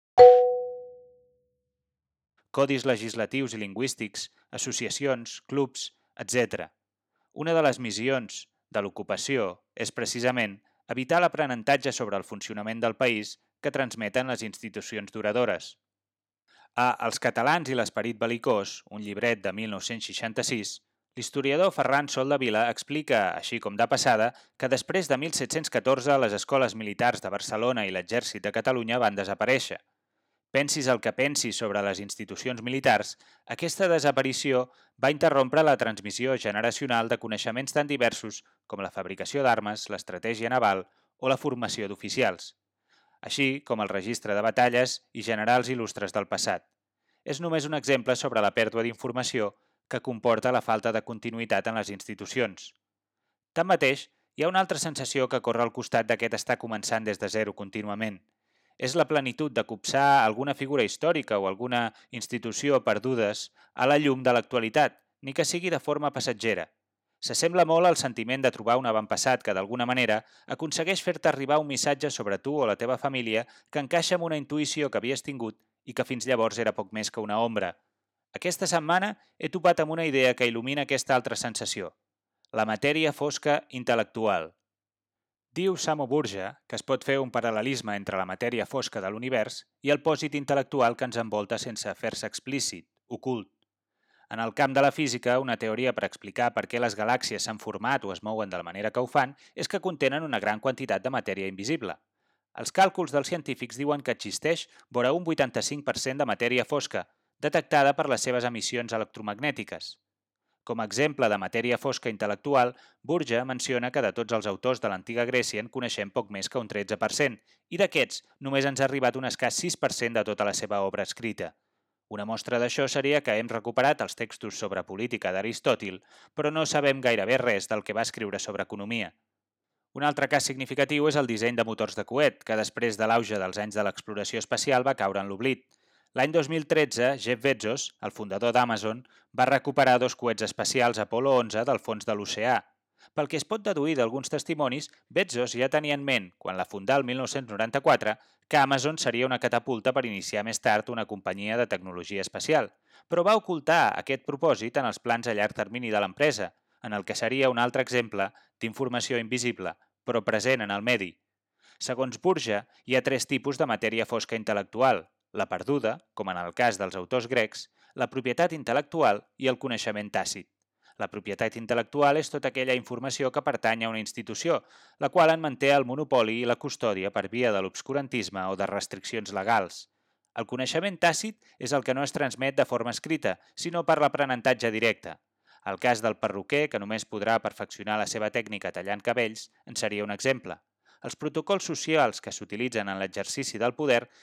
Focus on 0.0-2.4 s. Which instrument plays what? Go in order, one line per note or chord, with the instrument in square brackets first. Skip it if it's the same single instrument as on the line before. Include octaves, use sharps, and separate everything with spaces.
[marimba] B4 F#5